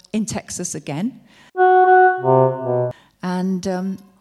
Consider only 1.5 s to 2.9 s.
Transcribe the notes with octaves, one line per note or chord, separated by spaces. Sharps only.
F#4
F#4
C3
B2